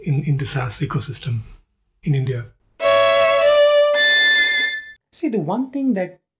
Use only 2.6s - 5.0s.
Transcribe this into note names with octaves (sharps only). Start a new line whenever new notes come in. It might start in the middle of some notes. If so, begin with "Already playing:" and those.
C#5 E5
D5
A6 C7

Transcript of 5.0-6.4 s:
See, the one thing that